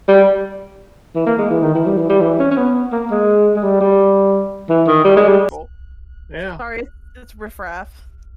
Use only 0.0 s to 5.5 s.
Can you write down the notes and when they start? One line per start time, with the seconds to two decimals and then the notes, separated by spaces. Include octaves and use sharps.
0.08 G3
1.15 E3
1.26 A#3
1.38 G#3
1.51 E3
1.62 D#3
1.75 E3
1.86 G3
1.97 E3
2.09 G3
2.21 E3
2.39 C#4
2.51 C#4
2.57 B3
2.92 A#3
3.10 G#3
3.56 G#3
3.63 G3
3.81 G3
4.69 E3
4.87 D#3
5.04 G3
5.17 G#3
5.28 G3